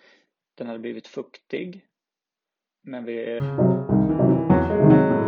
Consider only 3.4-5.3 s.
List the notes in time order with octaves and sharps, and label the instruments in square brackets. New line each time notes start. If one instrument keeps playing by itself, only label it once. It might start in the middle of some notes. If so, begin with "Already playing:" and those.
Already playing: [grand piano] C#3
[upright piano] C3 F#3
[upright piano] C2 [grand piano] D#3
[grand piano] E3
[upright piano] C3 F#3
[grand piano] E3
[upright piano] E2 [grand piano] F#3
[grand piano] G#3
[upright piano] C3 D#3
[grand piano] F#3
A2